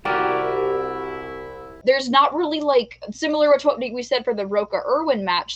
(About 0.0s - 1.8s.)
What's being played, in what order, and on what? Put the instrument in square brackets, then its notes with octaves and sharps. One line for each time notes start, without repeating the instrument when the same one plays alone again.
[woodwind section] C2 E4 [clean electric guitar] F#4 A#4 D5 [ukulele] G4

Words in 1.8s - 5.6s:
There's not really like similar to what we said for the Rocha Erwin match.